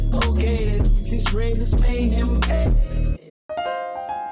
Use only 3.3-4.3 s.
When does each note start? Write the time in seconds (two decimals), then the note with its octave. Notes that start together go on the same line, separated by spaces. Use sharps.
3.49 D#5
3.57 F5
3.65 C5 D#5
3.95 G5
4.09 G#5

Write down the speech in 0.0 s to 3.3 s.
okay then. This rate is mayhem. Hey.